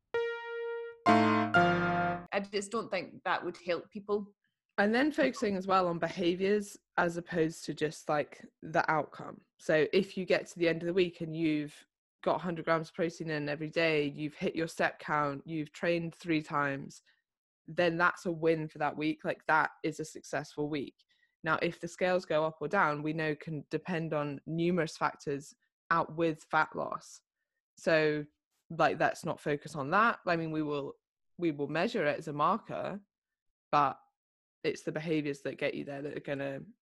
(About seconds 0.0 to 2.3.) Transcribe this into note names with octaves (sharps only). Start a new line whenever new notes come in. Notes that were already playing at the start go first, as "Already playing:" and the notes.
A#4
A2 A3 D#4 F5 C6
G#1 F3 F5 F6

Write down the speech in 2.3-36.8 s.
I just don't think that would help people and then focusing as well on behaviors as opposed to just like the outcome. So if you get to the end of the week and you've got 100 grams of protein in every day you've hit your step count you've trained three times then that's a win for that week. Like that is a successful week. Now if the scales go up or down we know can depend on numerous factors out with fat loss. So like let's not focus on that. I mean we will we will measure it as a marker but it's the behaviors that get you there that are going to